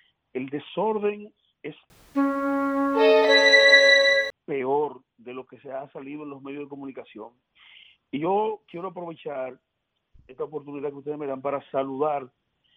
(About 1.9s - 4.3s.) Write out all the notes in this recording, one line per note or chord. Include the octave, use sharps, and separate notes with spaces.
C#4
A4 D#5
C#5 B6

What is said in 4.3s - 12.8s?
peor de lo que se ha salido en los medios de comunicación. Y yo quiero aprovechar esta oportunidad que ustedes me dan para saludar